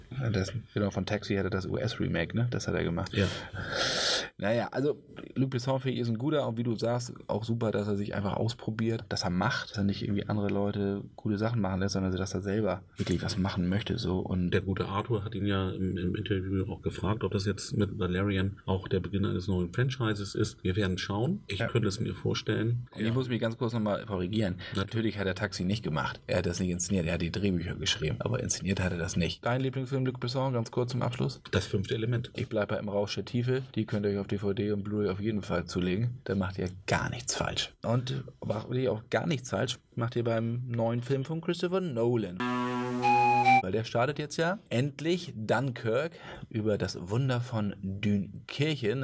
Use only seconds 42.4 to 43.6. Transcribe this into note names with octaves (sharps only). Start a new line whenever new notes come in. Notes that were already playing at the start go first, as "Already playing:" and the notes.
Already playing: B2
G#5
G5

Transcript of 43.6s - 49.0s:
Weil der startet jetzt ja endlich Dunkirk über das Wunder von Dünkirchen.